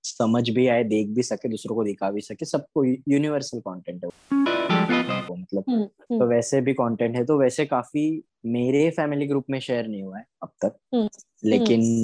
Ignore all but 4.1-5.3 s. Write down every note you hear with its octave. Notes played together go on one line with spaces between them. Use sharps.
C#4
E4 F4 B4 D5 D#5
F3 G3 G#3 G4 A4
B3 F4 F#4 B4 D#5
C2 C5 D#5